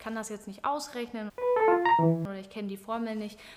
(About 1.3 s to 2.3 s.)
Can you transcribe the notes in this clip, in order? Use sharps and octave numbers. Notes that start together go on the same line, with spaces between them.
B4
A4
F4
A#5
E3